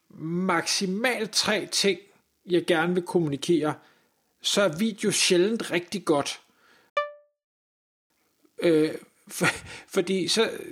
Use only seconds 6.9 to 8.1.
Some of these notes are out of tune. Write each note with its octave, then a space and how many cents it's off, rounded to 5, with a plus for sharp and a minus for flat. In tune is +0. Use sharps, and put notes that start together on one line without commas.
D5 +0 D6 +0